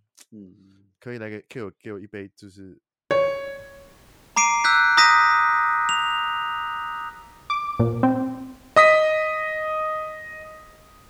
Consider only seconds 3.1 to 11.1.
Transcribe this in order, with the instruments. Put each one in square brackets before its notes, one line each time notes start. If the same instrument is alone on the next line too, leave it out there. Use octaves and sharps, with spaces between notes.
[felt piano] C#5
[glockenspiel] A#5 D6 C7 D7 D#7
E6 F#6 G6 B6
A#5 D#6 G6 A#6 B6 D#7
F7
[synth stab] D6
A#2
C4
[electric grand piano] D#5 D#6 B6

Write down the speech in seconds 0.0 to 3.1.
嗯，可以来给给我给我一杯，就是